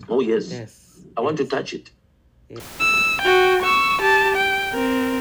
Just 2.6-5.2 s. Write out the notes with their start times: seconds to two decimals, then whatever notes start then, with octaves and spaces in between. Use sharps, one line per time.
2.81 E6
3.22 F#4 G5
3.63 C#6 E6
4.02 G4 A5
4.36 G5
4.74 C4 A#4